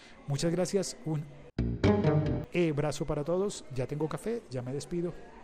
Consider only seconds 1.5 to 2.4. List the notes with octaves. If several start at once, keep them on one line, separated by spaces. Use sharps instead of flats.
A#1
G2 G3 G#3
D3 D#3
E1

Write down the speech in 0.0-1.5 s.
Muchas gracias, un